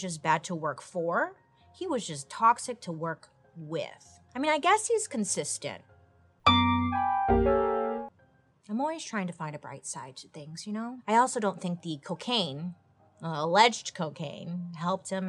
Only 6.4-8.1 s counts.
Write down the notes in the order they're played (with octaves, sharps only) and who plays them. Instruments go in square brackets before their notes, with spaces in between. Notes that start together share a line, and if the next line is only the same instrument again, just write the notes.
[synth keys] F#2 B3 C7 [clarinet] A#5 [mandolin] D6
[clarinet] G5 [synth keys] G#5 B5
[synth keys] A1 F2 [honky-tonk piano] A#3 G4
[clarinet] A4 [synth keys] C#5 G#5